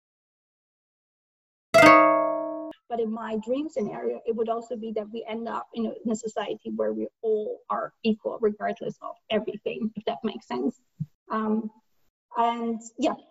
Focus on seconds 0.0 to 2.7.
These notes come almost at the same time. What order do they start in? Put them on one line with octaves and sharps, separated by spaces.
E5 F5 D#4 C#5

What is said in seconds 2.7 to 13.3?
But in my dream scenario, it would also be that we end up in a, in a society where we all are equal, regardless of everything, if that makes sense. Um, and yeah,